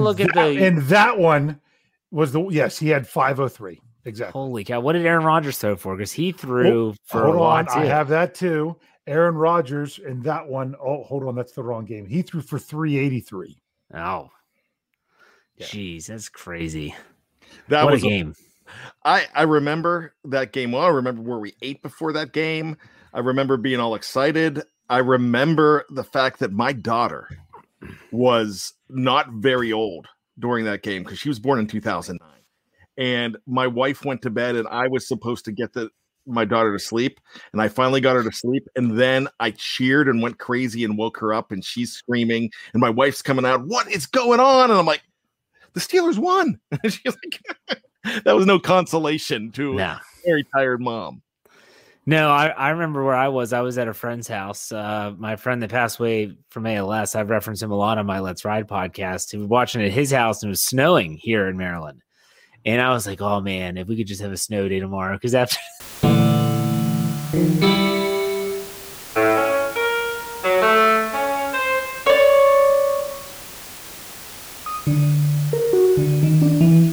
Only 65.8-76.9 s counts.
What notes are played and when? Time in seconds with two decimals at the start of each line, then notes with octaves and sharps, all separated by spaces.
66.03 A#2 D3 E3 A3
67.33 D#3 F3
67.62 G3 E4 C#7
69.15 A2
69.37 C#4
69.76 A#4
70.44 F#3
70.61 A3
71.13 C#4
71.53 C5
72.06 C#5 D5
74.66 D#6
74.87 D3
75.53 A#4
75.73 F#4
75.97 D3
76.23 D#3
76.42 D4
76.61 E3